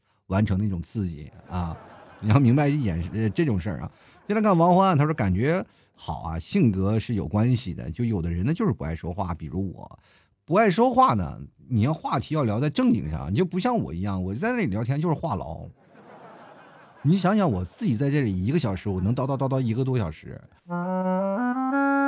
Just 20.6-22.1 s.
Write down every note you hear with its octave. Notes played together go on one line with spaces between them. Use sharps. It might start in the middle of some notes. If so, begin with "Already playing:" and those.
F3
F#3
F#3
G3
B3
C4
C#4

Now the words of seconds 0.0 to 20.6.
完成的一种刺激啊！你要明白一点，呃，这种事儿啊。接来看王欢，他说感觉好啊，性格是有关系的。就有的人呢，就是不爱说话，比如我不爱说话呢，你要话题要聊在正经上，你就不像我一样，我在那里聊天就是话痨。你想想，我自己在这里一个小时，我能叨叨叨叨一个多小时。